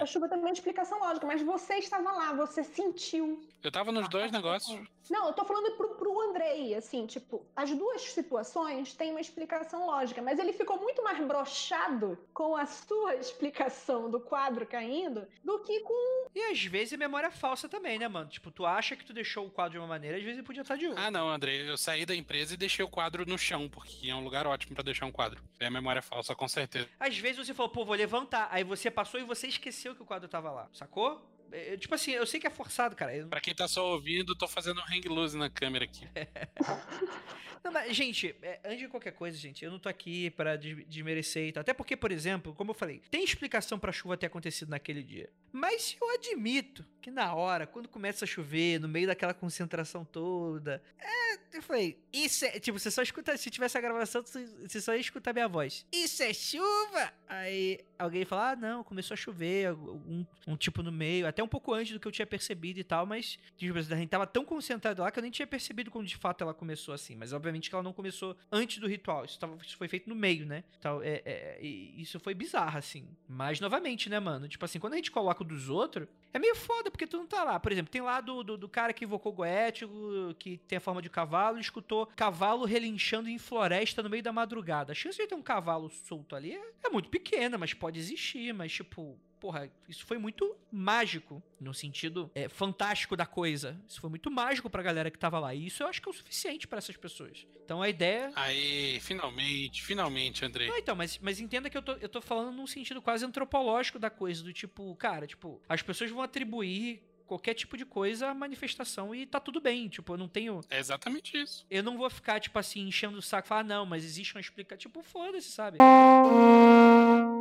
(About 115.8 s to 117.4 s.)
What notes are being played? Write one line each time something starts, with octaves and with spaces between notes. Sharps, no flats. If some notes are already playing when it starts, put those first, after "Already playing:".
Already playing: C4
A#3